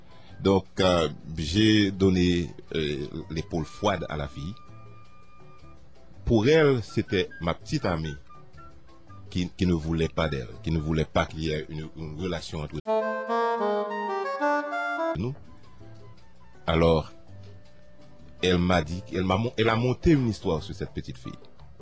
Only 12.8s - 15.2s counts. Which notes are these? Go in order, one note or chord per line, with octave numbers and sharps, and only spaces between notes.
A3
C5
A#3
G#3
A#5
G4
C#5
D4
F5
E4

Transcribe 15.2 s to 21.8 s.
nous. Alors, elle m'a dit, elle a monté une histoire sur cette petite fille.